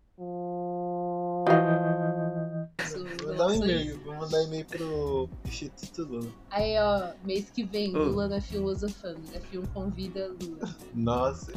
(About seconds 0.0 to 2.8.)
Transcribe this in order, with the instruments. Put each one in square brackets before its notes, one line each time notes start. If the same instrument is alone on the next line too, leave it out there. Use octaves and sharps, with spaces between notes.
[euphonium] F3
[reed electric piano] E3 D#5 G6 [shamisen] F#4 F5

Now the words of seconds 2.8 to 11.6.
nosso. Vou mandar um e-mail. Vou mandar e-mail pro Instituto Lula. Aí, ó, mês que vem, Ô. Lula na Filosofando. A Film convida Lula. Nossa.